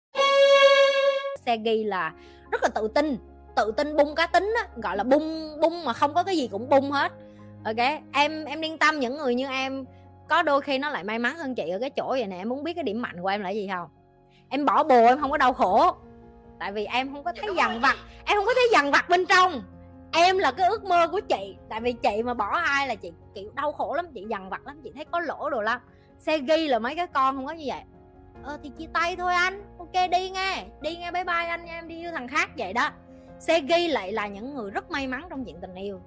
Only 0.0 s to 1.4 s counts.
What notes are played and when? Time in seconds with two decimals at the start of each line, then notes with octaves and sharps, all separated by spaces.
0.17 C#5